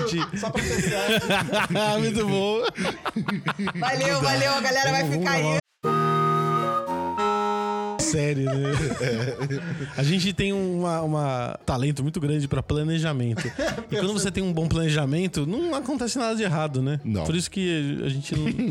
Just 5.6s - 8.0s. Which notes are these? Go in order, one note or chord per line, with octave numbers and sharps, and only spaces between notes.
A#2 D#3 G4 A#4 D#6
C#5
F2 A#5
G#3 E6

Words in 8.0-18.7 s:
série, né? A gente tem uma, uma talento muito grande pra planejamento. E quando você tem um bom planejamento, não acontece nada de errado, né? Não. Por isso que a gente